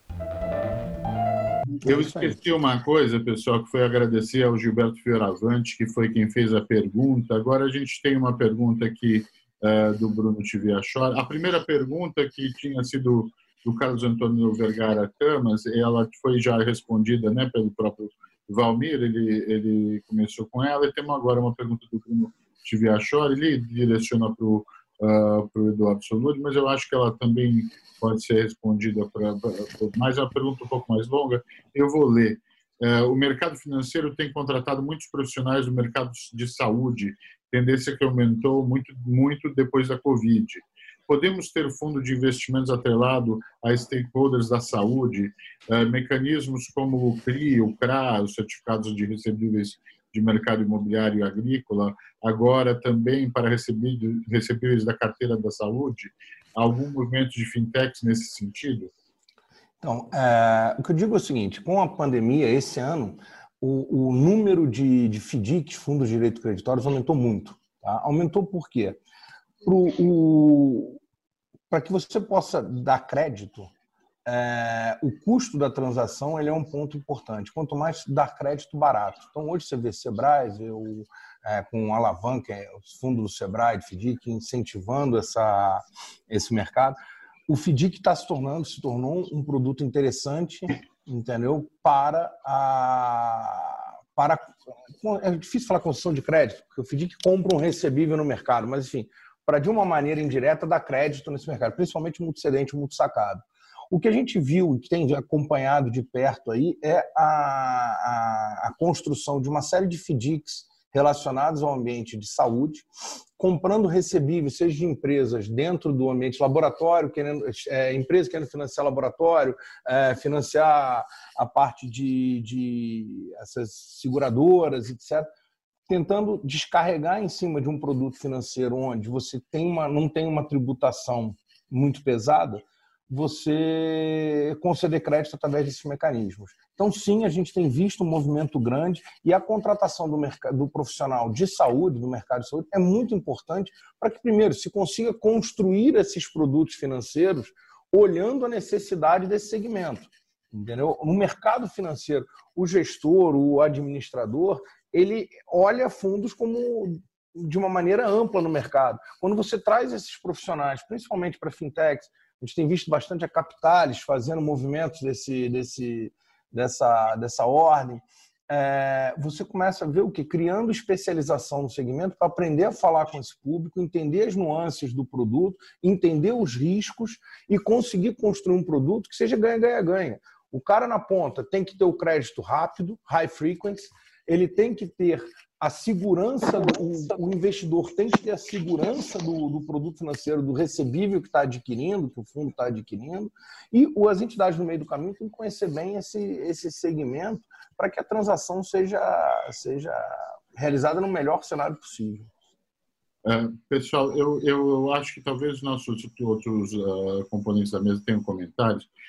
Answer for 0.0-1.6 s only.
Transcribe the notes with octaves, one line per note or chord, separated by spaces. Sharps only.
F2
E2 E5
F2 E5
F2 E5
G2 D5
A2 E5
A#2
F3
E3
A2 G5
F5
E5
E5
E3 F5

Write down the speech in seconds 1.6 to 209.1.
Então, Eu esqueci uma coisa, pessoal, que foi agradecer ao Gilberto Fioravante, que foi quem fez a pergunta. Agora a gente tem uma pergunta aqui uh, do Bruno Tiviachor. A primeira pergunta que tinha sido do Carlos Antônio Vergara Camas, ela foi já respondida né, pelo próprio Valmir, ele, ele começou com ela, e temos agora uma pergunta do Bruno Tiviachor, ele direciona para o uh, o Eduardo Sonuri, mas eu acho que ela também pode ser respondida para mais uma pergunta um pouco mais longa. Eu vou ler. É, o mercado financeiro tem contratado muitos profissionais do mercado de saúde, tendência que aumentou muito, muito depois da Covid. Podemos ter fundo de investimentos atrelado a stakeholders da saúde, é, mecanismos como o CRI, o CRA, os certificados de recebíveis de mercado imobiliário e agrícola, agora também para recebíveis da carteira da saúde, algum movimento de fintechs nesse sentido? Então, é, o que eu digo é o seguinte: com a pandemia, esse ano, o, o número de, de FDICs, fundos de direito creditórios, aumentou muito. Tá? Aumentou por quê? Para que você possa dar crédito, é, o custo da transação ele é um ponto importante. Quanto mais dar crédito barato. Então, hoje você vê Sebrae, o, é, com alavanca, é, os fundos do Sebrae, FDIC, incentivando essa, esse mercado. O FDIC está se tornando, se tornou um produto interessante, entendeu? Para a. Para, é difícil falar construção de crédito, porque o FDIC compra um recebível no mercado, mas enfim, para de uma maneira indireta dar crédito nesse mercado, principalmente muito cedente, muito sacado. O que a gente viu e que tem acompanhado de perto aí é a, a, a construção de uma série de FDICs relacionados ao ambiente de saúde, comprando recebíveis, seja de empresas dentro do ambiente laboratório, querendo, é, empresas querendo financiar laboratório, é, financiar a parte de, de essas seguradoras, etc., tentando descarregar em cima de um produto financeiro onde você tem uma, não tem uma tributação muito pesada, você conceder crédito através desses mecanismos. Então, sim, a gente tem visto um movimento grande e a contratação do, do profissional de saúde, do mercado de saúde, é muito importante para que, primeiro, se consiga construir esses produtos financeiros olhando a necessidade desse segmento. Entendeu? No mercado financeiro, o gestor, o administrador, ele olha fundos como de uma maneira ampla no mercado. Quando você traz esses profissionais, principalmente para fintechs, a gente tem visto bastante a Capitalis fazendo movimentos desse, desse, dessa, dessa ordem. É, você começa a ver o que? Criando especialização no segmento para aprender a falar com esse público, entender as nuances do produto, entender os riscos e conseguir construir um produto que seja ganha-ganha-ganha. O cara na ponta tem que ter o crédito rápido, high frequency, ele tem que ter a segurança, do, o, o, investidor tem que ter a segurança do, do produto financeiro, do recebível que está adquirindo, que o fundo está adquirindo, e as entidades no meio do caminho têm que conhecer bem esse, esse segmento para que a transação seja, seja realizada no melhor cenário possível. É, pessoal, eu, eu acho que talvez nossos outros uh, componentes da mesa tenham comentários,